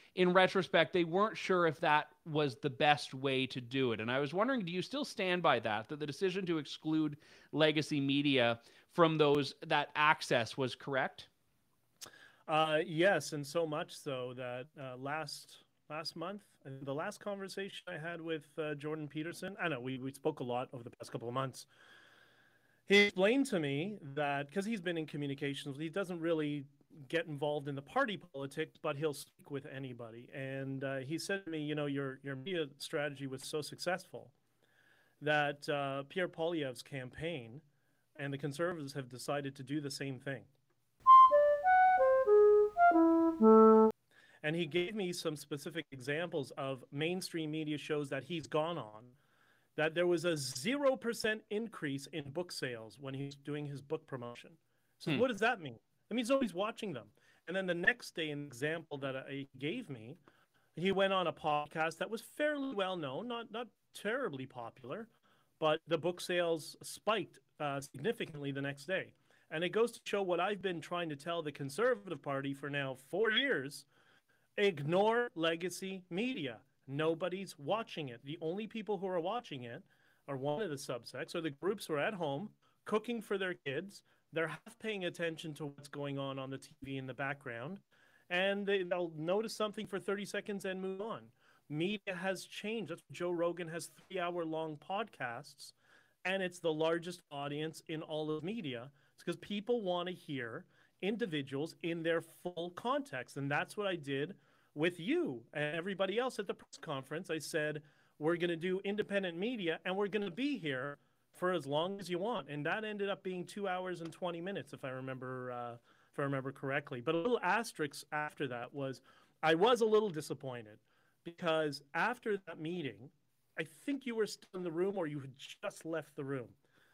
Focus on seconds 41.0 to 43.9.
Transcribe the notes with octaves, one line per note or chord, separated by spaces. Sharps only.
C6
D5
F#5
C5
G#4
F5
E4
A3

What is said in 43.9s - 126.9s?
And he gave me some specific examples of mainstream media shows that he's gone on that there was a 0% increase in book sales when he's doing his book promotion. So, hmm. what does that mean? It means nobody's watching them. And then the next day, an example that he gave me, he went on a podcast that was fairly well known, not, not terribly popular, but the book sales spiked uh, significantly the next day. And it goes to show what I've been trying to tell the Conservative Party for now four years Ignore legacy media. Nobody's watching it. The only people who are watching it are one of the subsects or the groups who are at home cooking for their kids. They're half paying attention to what's going on on the TV in the background, and they, they'll notice something for 30 seconds and move on. Media has changed. That's Joe Rogan has three hour long podcasts, and it's the largest audience in all of media. It's because people want to hear individuals in their full context. And that's what I did with you and everybody else at the press conference. I said, we're going to do independent media and we're going to be here for as long as you want. And that ended up being two hours and 20 minutes, if I remember, uh, if I remember correctly. But a little asterisk after that was I was a little disappointed because after that meeting, I think you were still in the room or you had just left the room.